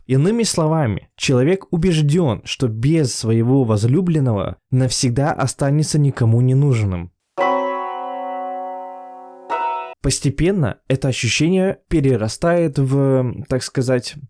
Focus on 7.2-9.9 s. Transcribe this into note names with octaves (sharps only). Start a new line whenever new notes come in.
F#3 C4 B5 C#6
B4 E5 F#5 A#5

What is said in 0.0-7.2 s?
Иными словами, человек убежден, что без своего возлюбленного навсегда останется никому не нужным.